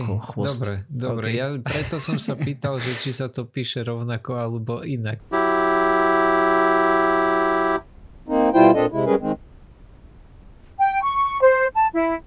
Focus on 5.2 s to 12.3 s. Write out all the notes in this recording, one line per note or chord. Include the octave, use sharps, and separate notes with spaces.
F#3 E4 G4
A#3 C4 D#4
B2 G3 E4 F4 C5 G5
A#2 C4 D4 A4 D#5
C3 G#3 E4
G3 G#3 C#4 G#4 A#4 B4
D#3 G#3 C4
G5
C#6
C5
A5
E4